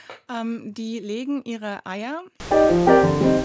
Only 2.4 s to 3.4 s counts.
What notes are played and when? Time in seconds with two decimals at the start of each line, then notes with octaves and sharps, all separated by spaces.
2.51 D#4 G4 D5
2.68 F3
2.86 C4 G4 A#4 D5
3.03 D3
3.20 G3 C4 D#4